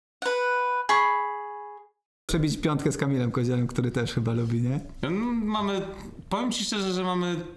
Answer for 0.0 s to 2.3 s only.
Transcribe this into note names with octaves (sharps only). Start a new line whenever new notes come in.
B4 F#5
G#4 B5 C#6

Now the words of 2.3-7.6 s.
przebić piątkę z Kamilem Koziołem, który też chyba lubi, nie? Mm, Mamy, powiem ci szczerze, że mamy